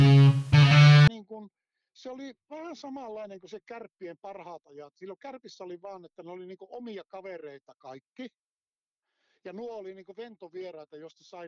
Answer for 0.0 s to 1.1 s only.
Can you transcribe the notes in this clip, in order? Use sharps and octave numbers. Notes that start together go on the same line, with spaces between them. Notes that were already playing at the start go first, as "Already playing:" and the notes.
Already playing: C#3
D3
C#3
D3